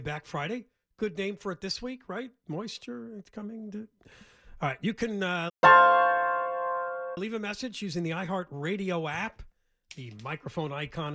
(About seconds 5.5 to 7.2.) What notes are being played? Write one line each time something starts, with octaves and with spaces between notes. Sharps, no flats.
C5 F5 A5 C#6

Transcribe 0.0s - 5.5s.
back Friday. Good name for it this week, right? Moisture, it's coming to. All right, you can uh,